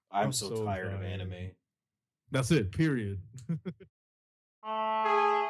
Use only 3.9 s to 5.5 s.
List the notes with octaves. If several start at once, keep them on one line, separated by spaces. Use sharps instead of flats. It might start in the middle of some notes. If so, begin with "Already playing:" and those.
A3
G#4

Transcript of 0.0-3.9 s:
I'm, I'm so, so tired of anime. That's it. Period.